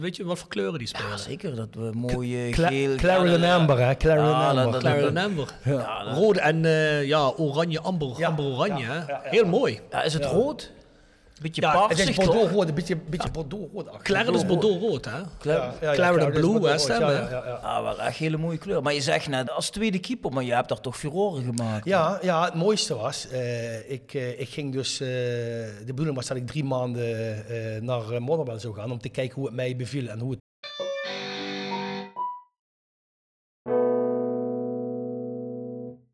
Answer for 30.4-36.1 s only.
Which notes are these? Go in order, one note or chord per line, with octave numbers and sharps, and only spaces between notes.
D5
C#5
G3 B3
D4
A#5
B5
B2 A3 B3